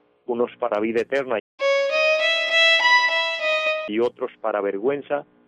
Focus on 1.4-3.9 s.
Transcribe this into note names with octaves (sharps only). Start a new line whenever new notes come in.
C#5
D#5
E5
E5
B5
E5
D#5